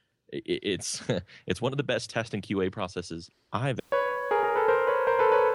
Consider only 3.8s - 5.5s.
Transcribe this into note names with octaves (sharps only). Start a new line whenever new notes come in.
B4 C#5
G#4 A#4
G#4 A#4
A4 B4
A#4 C5
B4 C#5
A#4 C5
A4 B4
B4 C#5